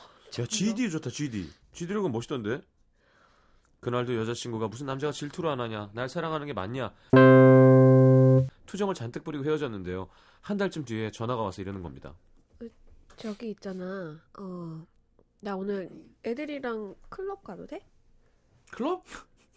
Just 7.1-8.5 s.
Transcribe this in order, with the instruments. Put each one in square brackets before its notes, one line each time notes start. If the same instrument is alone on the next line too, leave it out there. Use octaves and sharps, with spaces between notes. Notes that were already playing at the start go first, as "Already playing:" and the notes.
[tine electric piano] C3 C5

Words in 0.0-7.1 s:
야, GD 좋다, GD. GD는 건 멋있던데? 그날도 여자친구가 무슨 남자가 질투를 안 하냐, 날 사랑하는 게 맞냐,